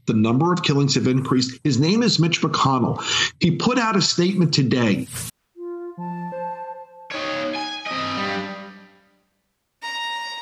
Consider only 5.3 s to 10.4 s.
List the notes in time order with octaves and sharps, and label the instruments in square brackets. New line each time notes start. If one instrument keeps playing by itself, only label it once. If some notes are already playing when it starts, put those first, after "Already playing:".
[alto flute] F4
[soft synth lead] F3 [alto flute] A5
[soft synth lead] C5
[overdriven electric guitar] D#4 C#5
G#5
C4 D#5
G2 G3
[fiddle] A#5